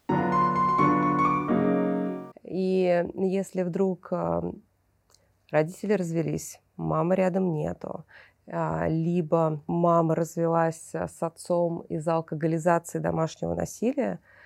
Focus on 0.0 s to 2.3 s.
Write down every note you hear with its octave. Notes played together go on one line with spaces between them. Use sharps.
D3 F#3 B3 D4 F4 A#5
C6
C6
C6
D3 F#3 B3 D4 F4 C#6
C#6
C#6
D6
C#3 F#3 A#3 D#4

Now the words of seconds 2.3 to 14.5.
И если вдруг родители развелись, мамы рядом нету, либо мама развелась с отцом из-за алкоголизации домашнего насилия,